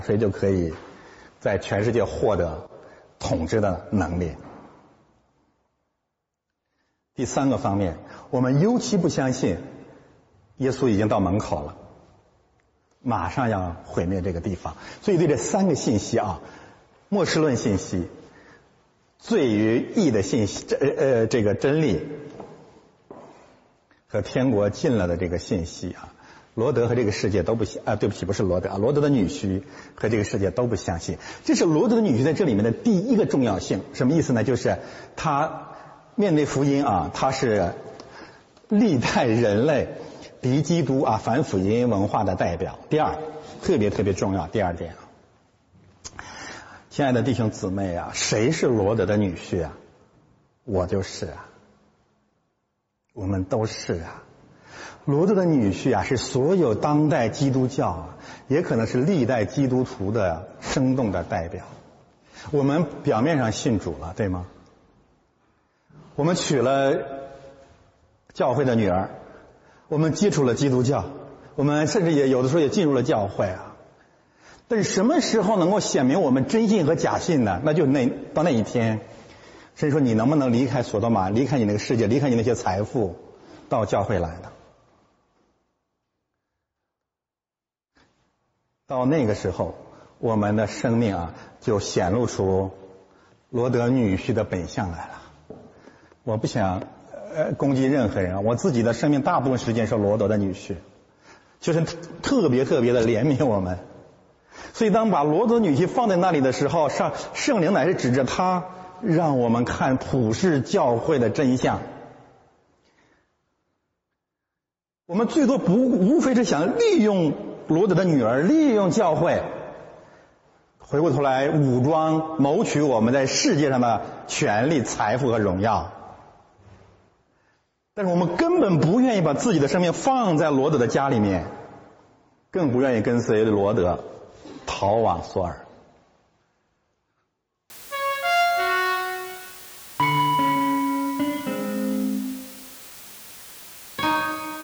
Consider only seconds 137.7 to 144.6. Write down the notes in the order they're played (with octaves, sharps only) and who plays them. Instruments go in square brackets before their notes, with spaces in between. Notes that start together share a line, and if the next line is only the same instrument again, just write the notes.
[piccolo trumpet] C#5
F5
F#4
[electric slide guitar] D3 [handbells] B5 C#7
[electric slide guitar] C#4
D4
G#3 C4
[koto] D#4 C#5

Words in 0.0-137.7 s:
谁就可以在全世界获得统治的能力？第三个方面，我们尤其不相信耶稣已经到门口了，马上要毁灭这个地方。所以，对这三个信息啊，末世论信息。罪于义的信息，这呃这个真理和天国近了的这个信息啊，罗德和这个世界都不相啊，对不起，不是罗德啊，罗德的女婿和这个世界都不相信。这是罗德的女婿在这里面的第一个重要性，什么意思呢？就是他面对福音啊，他是历代人类敌基督啊反福音文化的代表。第二，特别特别重要，第二点。亲爱的弟兄姊妹啊，谁是罗德的女婿啊？我就是啊，我们都是啊。罗德的女婿啊，是所有当代基督教啊，也可能是历代基督徒的生动的代表。我们表面上信主了，对吗？我们娶了教会的女儿，我们接触了基督教，我们甚至也有的时候也进入了教会啊。是什么时候能够显明我们真信和假信呢？那就那到那一天，甚至说你能不能离开索多玛，离开你那个世界，离开你那些财富，到教会来的？到那个时候，我们的生命啊，就显露出罗德女婿的本相来了。我不想呃攻击任何人，我自己的生命大部分时间是罗德的女婿，就是特别特别的怜悯我们。所以，当把罗德女婿放在那里的时候，上圣灵乃是指着他，让我们看普世教会的真相。我们最多不无非是想利用罗德的女儿，利用教会，回过头来武装谋取我们在世界上的权利、财富和荣耀。但是，我们根本不愿意把自己的生命放在罗德的家里面，更不愿意跟随罗德。奥瓦索尔，